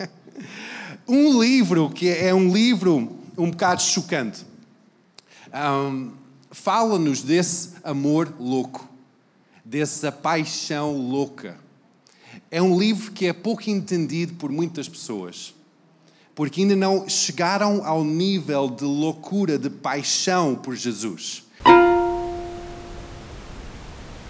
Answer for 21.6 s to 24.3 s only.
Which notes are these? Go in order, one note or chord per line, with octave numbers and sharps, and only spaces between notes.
F4 A#5 B5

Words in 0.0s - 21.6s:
Um livro que é um livro um bocado chocante. Um, fala-nos desse amor louco, dessa paixão louca. É um livro que é pouco entendido por muitas pessoas, porque ainda não chegaram ao nível de loucura, de paixão por Jesus.